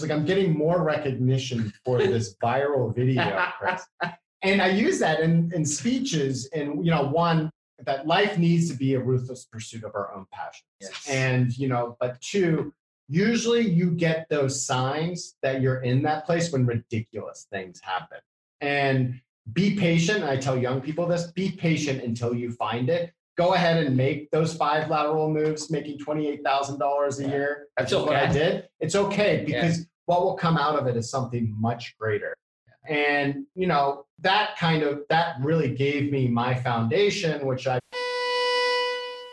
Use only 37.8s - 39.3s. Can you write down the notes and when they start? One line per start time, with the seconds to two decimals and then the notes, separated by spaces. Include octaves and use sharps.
37.94 B4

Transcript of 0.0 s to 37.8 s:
like, I'm getting more recognition for this viral video, Chris and I use that in, in speeches. And you know, one that life needs to be a ruthless pursuit of our own passions. Yes. And you know, but two, usually you get those signs that you're in that place when ridiculous things happen. And be patient. I tell young people this: be patient until you find it. Go ahead and make those five lateral moves, making twenty-eight thousand dollars a Yeah. year. That's is What I did. It's okay because what will come out of it is something much greater and you know that kind of that really gave me my foundation which i